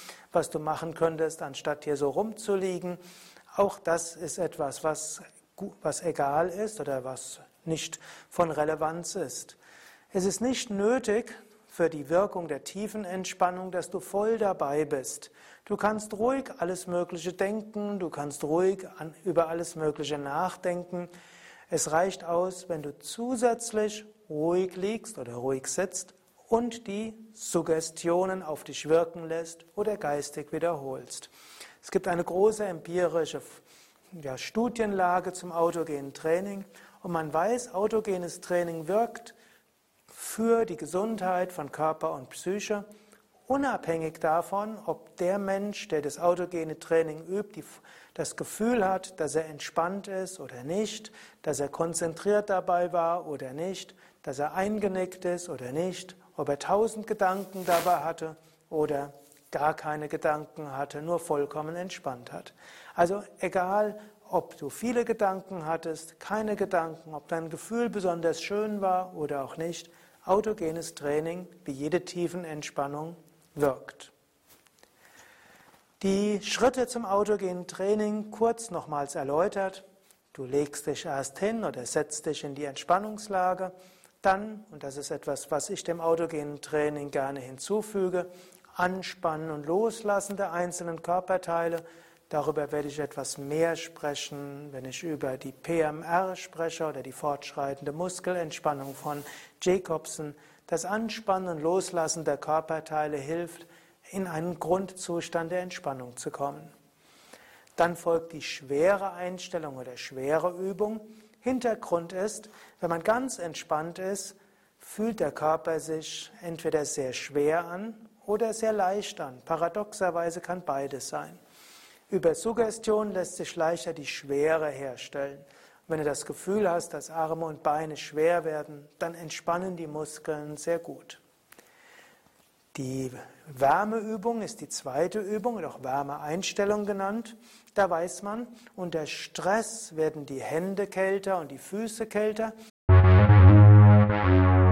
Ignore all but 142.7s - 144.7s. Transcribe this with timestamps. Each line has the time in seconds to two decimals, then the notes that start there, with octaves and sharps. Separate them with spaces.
142.89 F#2
143.04 F#2
143.18 G#2
143.29 G#2
143.39 F#2
143.49 G#2
144.09 G#2
144.23 F#2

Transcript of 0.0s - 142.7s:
was du machen könntest, anstatt hier so rumzuliegen. Auch das ist etwas, was, was egal ist oder was nicht von Relevanz ist. Es ist nicht nötig für die Wirkung der tiefen Entspannung, dass du voll dabei bist. Du kannst ruhig alles Mögliche denken, du kannst ruhig über alles Mögliche nachdenken. Es reicht aus, wenn du zusätzlich ruhig liegst oder ruhig sitzt und die Suggestionen auf dich wirken lässt oder geistig wiederholst. Es gibt eine große empirische ja, Studienlage zum autogenen Training und man weiß, autogenes Training wirkt für die Gesundheit von Körper und Psyche Unabhängig davon, ob der Mensch, der das autogene Training übt, die, das Gefühl hat, dass er entspannt ist oder nicht, dass er konzentriert dabei war oder nicht, dass er eingenickt ist oder nicht, ob er tausend Gedanken dabei hatte oder gar keine Gedanken hatte, nur vollkommen entspannt hat. Also egal, ob du viele Gedanken hattest, keine Gedanken, ob dein Gefühl besonders schön war oder auch nicht, autogenes Training, wie jede tiefen Entspannung, wirkt. Die Schritte zum autogenen Training kurz nochmals erläutert. Du legst dich erst hin oder setzt dich in die Entspannungslage. Dann, und das ist etwas, was ich dem autogenen Training gerne hinzufüge, Anspannen und Loslassen der einzelnen Körperteile. Darüber werde ich etwas mehr sprechen, wenn ich über die PMR spreche oder die fortschreitende Muskelentspannung von Jacobson. Das Anspannen und Loslassen der Körperteile hilft, in einen Grundzustand der Entspannung zu kommen. Dann folgt die schwere Einstellung oder schwere Übung. Hintergrund ist, wenn man ganz entspannt ist, fühlt der Körper sich entweder sehr schwer an oder sehr leicht an. Paradoxerweise kann beides sein. Über Suggestion lässt sich leichter die Schwere herstellen. Wenn du das Gefühl hast, dass Arme und Beine schwer werden, dann entspannen die Muskeln sehr gut. Die Wärmeübung ist die zweite Übung, auch Wärmeeinstellung genannt. Da weiß man, unter Stress werden die Hände kälter und die Füße kälter.